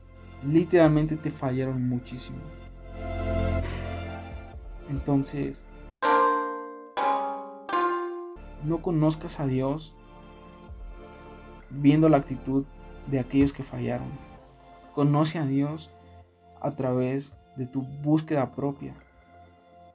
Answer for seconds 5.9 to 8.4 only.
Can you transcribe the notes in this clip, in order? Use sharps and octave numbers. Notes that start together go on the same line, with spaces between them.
A#3 D4 A#4 C5
G3 G#3 C#4
F4 G4